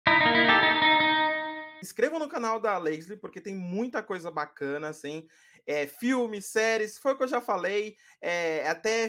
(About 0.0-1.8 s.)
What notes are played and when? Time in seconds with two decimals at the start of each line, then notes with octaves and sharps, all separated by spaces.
0.07 D#4 E4
0.21 D#4
0.26 A#3
0.35 E4
0.45 D#4 G4 A4
0.63 D#4
0.82 D#4
1.00 D#4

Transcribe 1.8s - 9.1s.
inscrevam no canal da Leslie, porque tem muita coisa bacana, assim. É, filmes, séries, foi o que eu já falei. É, até